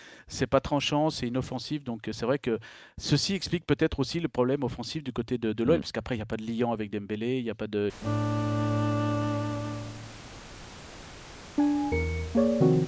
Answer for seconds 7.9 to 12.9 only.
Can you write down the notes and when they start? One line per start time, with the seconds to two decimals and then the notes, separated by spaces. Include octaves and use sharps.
8.02 A2 D4
11.58 D4 G#5
11.92 E2 A#4 C#7
12.35 A#3 G#4 C#5 D5
12.60 C3 D#3 F3 C4 F#4